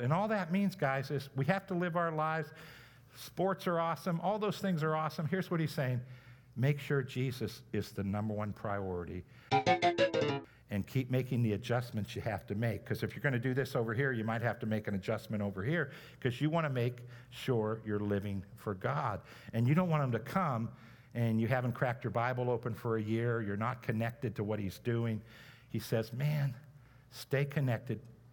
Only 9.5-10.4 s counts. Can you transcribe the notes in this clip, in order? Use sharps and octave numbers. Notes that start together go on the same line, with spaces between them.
C#3 G5
F3 F#5
F3 F5
E3 C#5
D#3 C5
D3
C#3